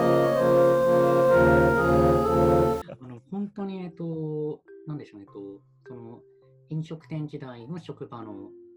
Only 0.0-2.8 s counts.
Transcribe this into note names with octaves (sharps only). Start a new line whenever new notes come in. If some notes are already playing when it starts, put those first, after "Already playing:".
Already playing: C#3 F3 A#3 D#5
C#5
C#3 F3 A#3 C5
C#3 F3 A#3
D#2 C#3 F3 A#4
D#2 C#3 F3 G#4
D#2 C#3 F3 A4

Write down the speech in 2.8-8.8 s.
あの、本当に、えっと、なんでしょうね、えっと、その、飲食店時代の職場の、